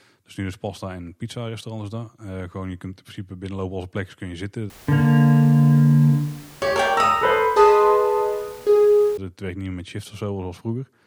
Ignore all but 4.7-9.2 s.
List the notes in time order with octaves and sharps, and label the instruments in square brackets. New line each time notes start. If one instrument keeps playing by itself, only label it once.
[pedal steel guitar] D3 A#3
[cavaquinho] G4 [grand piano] C#5
[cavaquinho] A#4 D5 G5
[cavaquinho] A#5 D#6 [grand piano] E6
[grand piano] A4 B4 C5
[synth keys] G#4 B4 D#5 A5 C6 D#6
G#4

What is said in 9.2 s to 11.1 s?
Het werkt niet meer met shift of zo zoals vroeger.